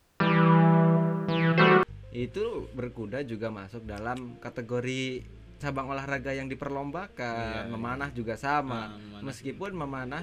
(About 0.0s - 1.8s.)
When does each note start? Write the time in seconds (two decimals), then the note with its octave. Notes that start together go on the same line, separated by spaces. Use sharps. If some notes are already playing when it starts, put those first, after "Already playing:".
0.20 E3 G3
1.28 E3
1.58 G3 A3 F#4 C5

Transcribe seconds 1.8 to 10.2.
itu berkuda juga masuk dalam kategori cabang olahraga yang diperlombakan Iya, iya. memanah juga sama Ah, memanah. meskipun memanah